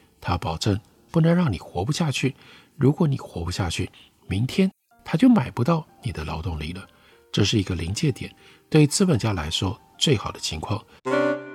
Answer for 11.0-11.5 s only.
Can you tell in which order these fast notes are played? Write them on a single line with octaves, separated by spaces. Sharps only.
C3 C#4 D4